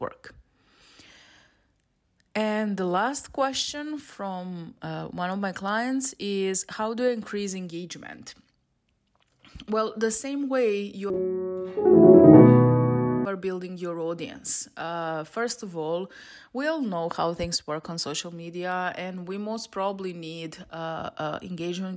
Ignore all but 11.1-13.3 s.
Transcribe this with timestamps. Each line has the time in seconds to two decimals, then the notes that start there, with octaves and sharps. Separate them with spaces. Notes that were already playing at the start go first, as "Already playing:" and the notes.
Already playing: F#3
11.77 G#4
11.85 F#4
11.93 E3 E4
12.03 F#3 F#4
12.14 E3 E4
12.24 D#3 D#4
12.33 B2 B3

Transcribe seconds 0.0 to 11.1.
work and the last question from uh, one of my clients is how do I increase engagement? Well, the same way you